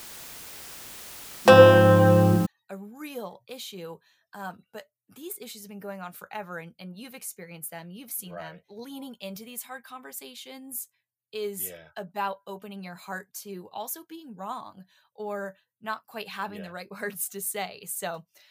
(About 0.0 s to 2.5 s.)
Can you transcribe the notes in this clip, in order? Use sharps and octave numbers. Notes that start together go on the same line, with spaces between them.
G#2 F3 C4